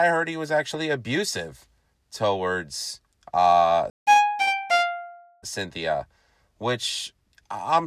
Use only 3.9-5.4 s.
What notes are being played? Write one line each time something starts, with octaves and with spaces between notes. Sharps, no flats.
G#5
G5
F5